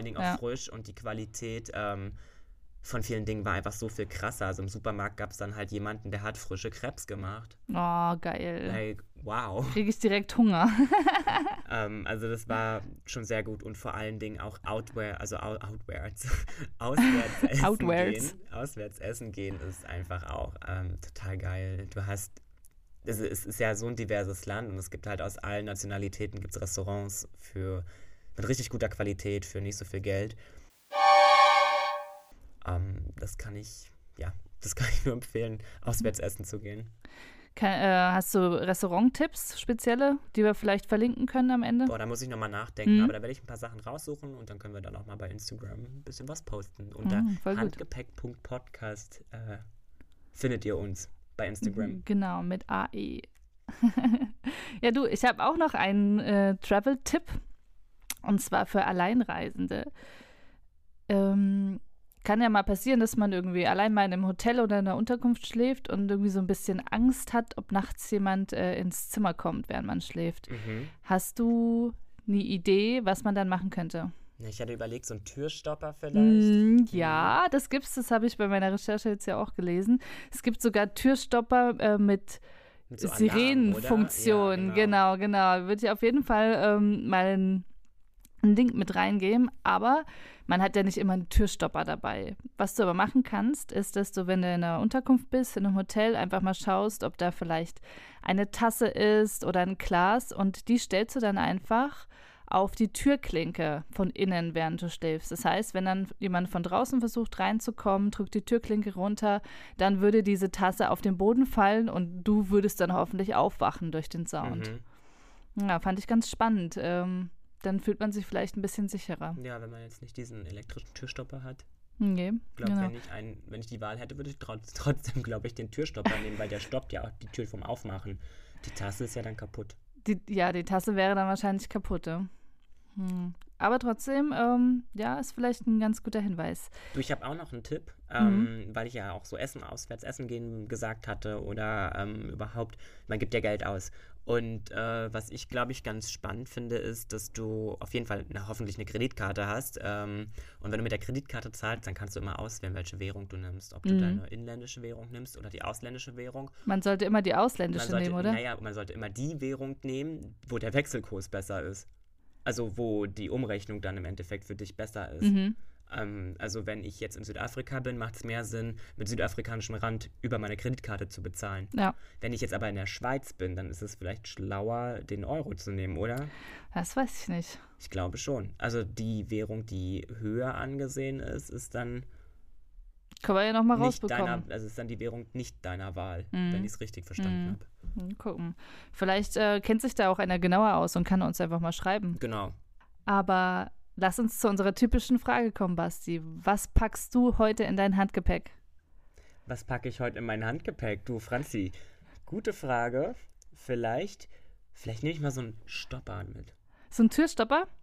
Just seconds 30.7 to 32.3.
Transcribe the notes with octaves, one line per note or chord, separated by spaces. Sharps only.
D5 G5 G#5 A#5 C#6